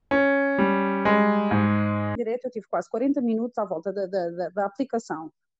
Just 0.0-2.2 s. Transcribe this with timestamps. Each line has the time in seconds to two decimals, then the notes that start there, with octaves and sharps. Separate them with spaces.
0.11 C#4
0.58 G3
1.05 G#3
1.51 G#2